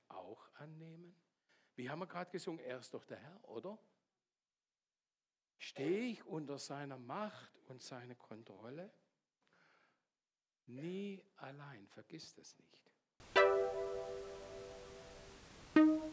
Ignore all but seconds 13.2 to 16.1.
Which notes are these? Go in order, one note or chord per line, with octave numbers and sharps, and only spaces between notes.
G4 B4 D5 E5
D#4